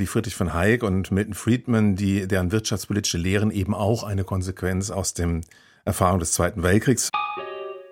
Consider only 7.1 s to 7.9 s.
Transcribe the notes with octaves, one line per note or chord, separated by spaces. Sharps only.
G#5 D6 D#6
F#4 G4 C#5 D#5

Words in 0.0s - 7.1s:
wie Friedrich von Hayek und Milton Friedman, die, deren wirtschaftspolitische Lehren eben auch eine Konsequenz aus dem Erfahrung des Zweiten Weltkriegs